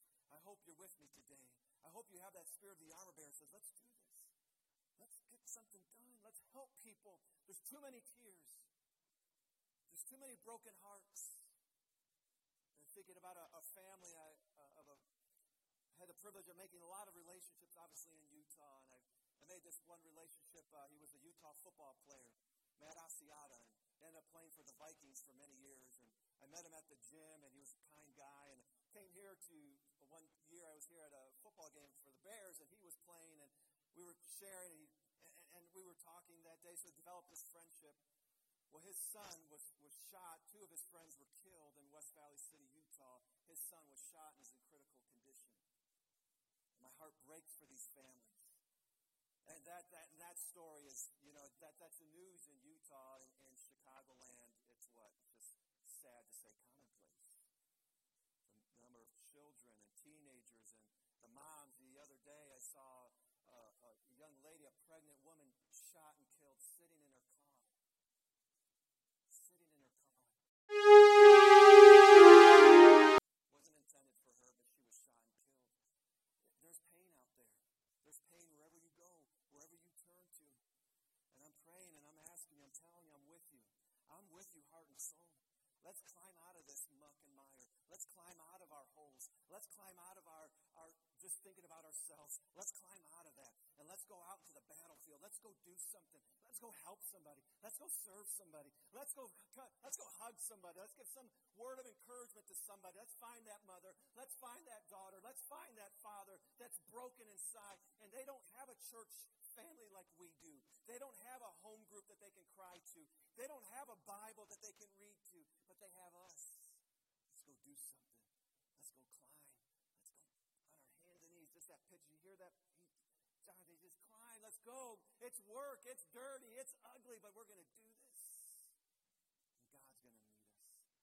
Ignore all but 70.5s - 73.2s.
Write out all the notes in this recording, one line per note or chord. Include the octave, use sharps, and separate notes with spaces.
G#4
G4
G4
F4
D#4